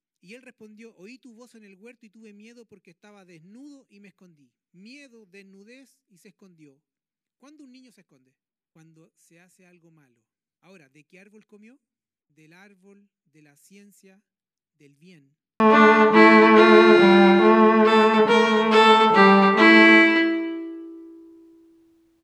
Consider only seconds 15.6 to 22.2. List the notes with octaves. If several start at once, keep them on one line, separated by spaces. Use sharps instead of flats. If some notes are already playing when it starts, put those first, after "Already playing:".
Already playing: A3
D4
A3 E4
F4
G3
A3
A4
A3 A#4
A4
G3 G4
A3 E4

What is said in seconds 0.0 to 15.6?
Y él respondió, oí tu voz en el huerto y tuve miedo porque estaba desnudo y me escondí. Miedo, desnudez y se escondió. ¿Cuándo un niño se esconde? Cuando se hace algo malo. Ahora, ¿de qué árbol comió? Del árbol de la ciencia del bien